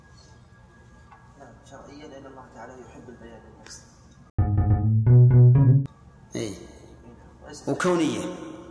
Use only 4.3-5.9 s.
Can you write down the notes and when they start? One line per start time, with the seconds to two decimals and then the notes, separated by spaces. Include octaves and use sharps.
4.39 G#2
4.58 G#2
4.70 G#2
4.82 A2
5.07 B2
5.31 B2
5.55 C#3
5.63 B2
5.70 C#3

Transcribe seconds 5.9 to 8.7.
إيه. وليس وكونية.